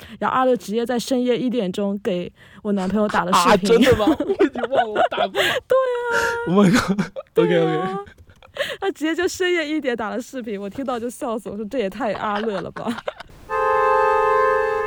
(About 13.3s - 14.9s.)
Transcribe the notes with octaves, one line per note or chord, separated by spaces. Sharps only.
G#4 A4 C5 A5